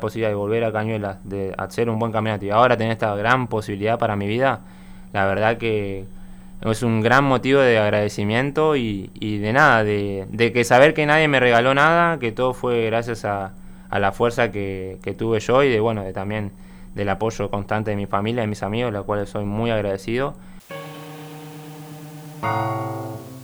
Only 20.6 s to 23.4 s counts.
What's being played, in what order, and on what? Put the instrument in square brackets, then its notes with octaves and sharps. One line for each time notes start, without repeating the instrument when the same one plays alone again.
[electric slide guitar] D3 D#3 A#4 [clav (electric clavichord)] C#5
[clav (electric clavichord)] A2 F5 F#5 [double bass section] C3 [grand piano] A#5 C#6 D#6